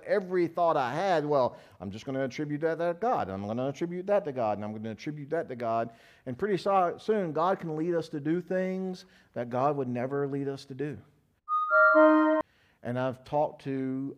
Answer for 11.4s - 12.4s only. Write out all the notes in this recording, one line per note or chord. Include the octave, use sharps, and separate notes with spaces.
D#6
D#5 D6 F6
D#4 D#5 C6